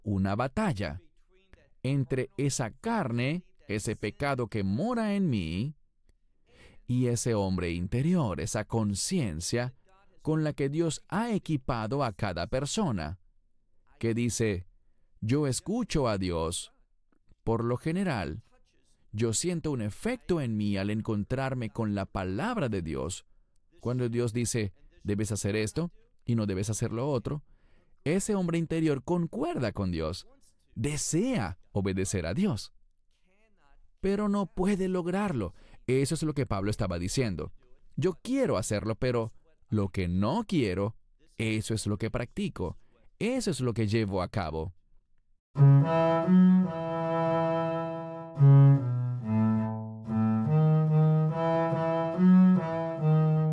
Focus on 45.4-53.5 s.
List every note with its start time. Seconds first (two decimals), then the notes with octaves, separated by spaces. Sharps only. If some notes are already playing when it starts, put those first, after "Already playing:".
45.56 C#3
45.84 E3
46.26 F#3
46.68 E3
48.37 C#3
48.79 B2
49.22 A2
50.06 A2
50.48 D#3
50.90 D#3
51.32 E3
51.75 E3
52.17 F#3
52.59 E3
53.01 D#3